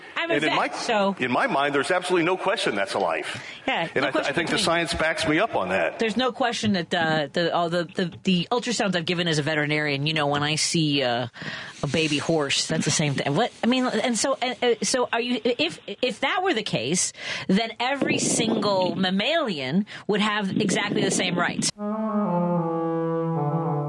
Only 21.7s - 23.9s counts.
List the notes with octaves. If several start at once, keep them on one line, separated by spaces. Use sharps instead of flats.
G#3
A3
G#3
F3
F3
E3
D3
E3
D3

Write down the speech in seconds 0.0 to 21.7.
I'm a and in vet, my, so- in my mind, there's absolutely no question that's a life. Yeah, And no I, th- I think the science backs me up on that. There's no question that uh, the all the, the the ultrasounds I've given as a veterinarian, you know, when I see uh, a baby horse, that's the same thing. What I mean, and so and, uh, so are you? If if that were the case, then every single mammalian would have exactly the same rights.